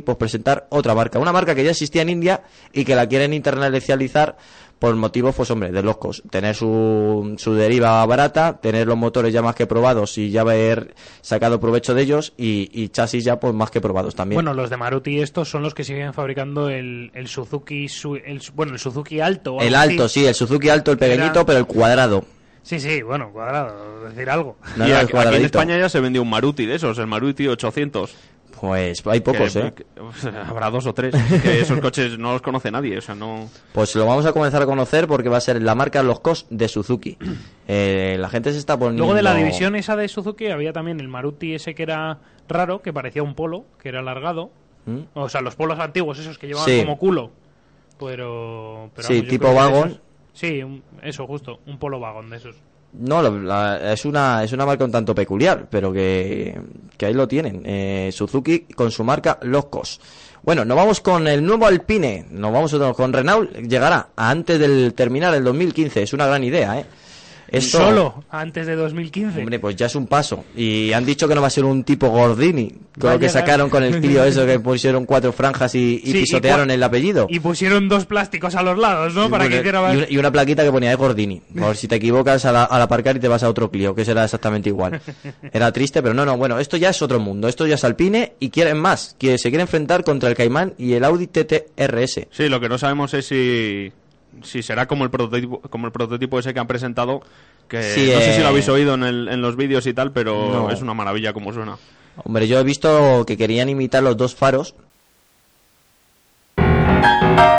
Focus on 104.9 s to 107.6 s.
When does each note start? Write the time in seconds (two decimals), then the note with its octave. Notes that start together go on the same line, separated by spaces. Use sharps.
106.58 E1 D#2
106.85 F#1 B1
107.02 G#5 A#5 G6 G#6
107.22 A1 B2
107.37 D#5 F5 A#5 D6 E6 G6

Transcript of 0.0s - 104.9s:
pues presentar otra marca. Una marca que ya existía en India y que la quieren internacionalizar por motivos, pues hombre, de los COS. Tener su, su deriva barata, tener los motores ya más que probados y ya haber sacado provecho de ellos y, y chasis ya pues más que probados también. Bueno, los de Maruti estos son los que siguen fabricando el, el Suzuki, su- el, bueno, el Suzuki Alto. El alto, así. sí, el Suzuki alto, el pequeñito, Era- pero el cuadrado. Sí, sí, bueno, cuadrado, decir algo. No, no, aquí, aquí en. España ya se vendió un Maruti de esos, el Maruti 800. Pues hay pocos, Que- ¿eh? que- habrá dos o tres. que esos coches no los conoce nadie, o sea, no... Pues lo vamos a comenzar a conocer porque va a ser la marca Los Cos de Suzuki. Eh, la gente se está poniendo... Luego de la división esa de Suzuki había también el Maruti ese que era raro, que parecía un polo, que era alargado. ¿Mm? O sea, los polos antiguos, esos que llevaban Sí. como culo. Pero. pero Sí, vamos, tipo vagón. esos- Sí, un- eso, justo. Un polo vagón de esos. No, la- es una es una marca un tanto peculiar, pero que, que ahí lo tienen. Eh, Suzuki con su marca Los Cos. Bueno, nos vamos con el nuevo Alpine. Nos vamos con Renault. Llegará antes del terminar el 2015. Es una gran idea, ¿eh? Esto- Solo antes de 2015. Hombre, pues ya es un paso. Y han dicho que no va a ser un tipo Gordini. Con lo que llegar. sacaron con el Clio eso que pusieron cuatro franjas y, y Sí, y pisotearon el apellido. Y pusieron dos plásticos a los lados, ¿no? Y Para que bueno, hiciera más. y una, y una plaquita que ponía de Gordini. Por si te equivocas al, al aparcar y te vas a otro Clio, que será exactamente igual. Era triste, pero no, no, bueno, esto ya es otro mundo. Esto ya es Alpine y quieren más. Que se quiere enfrentar contra el Caimán y el Audi TT RS. Sí, lo que no sabemos es si, si será como el prototipo como el prototipo ese que han presentado, que Sí, no sé eh, si lo habéis oído en, el- en los vídeos y tal, pero No. es una maravilla como suena. Hombre, yo he visto que querían imitar los dos faros